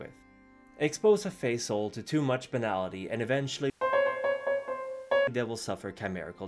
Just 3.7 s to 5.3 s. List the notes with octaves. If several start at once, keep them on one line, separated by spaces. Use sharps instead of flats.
C5
C#5
C5
C#5
C#5
C5
C#5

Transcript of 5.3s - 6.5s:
they will suffer chimerical